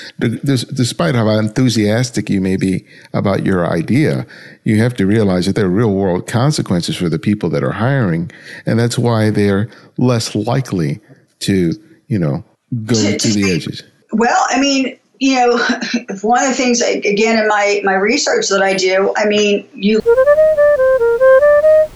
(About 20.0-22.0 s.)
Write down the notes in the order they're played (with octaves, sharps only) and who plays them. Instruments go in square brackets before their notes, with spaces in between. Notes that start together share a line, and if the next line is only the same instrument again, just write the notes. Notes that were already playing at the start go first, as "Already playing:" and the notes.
[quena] A#4
C5
D5
D#5
D5
C5
A#4
C5
D5
D#5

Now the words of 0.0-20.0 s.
despite how enthusiastic you may be about your idea, you have to realize that there are real world consequences for the people that are hiring. And that's why they're less likely to, you know, go to, to the edges. Well, I mean, you know, one of the things, again, in my, my research that I do, I mean, you